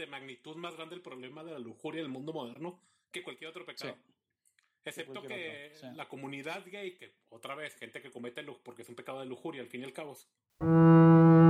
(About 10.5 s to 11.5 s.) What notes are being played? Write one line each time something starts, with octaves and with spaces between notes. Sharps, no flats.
E3